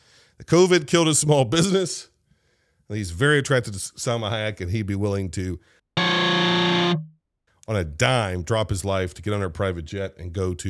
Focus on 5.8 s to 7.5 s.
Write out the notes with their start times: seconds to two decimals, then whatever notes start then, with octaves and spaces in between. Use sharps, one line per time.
5.97 F3 C#5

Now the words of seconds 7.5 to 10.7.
on a dime, drop his life to get on her private jet and go to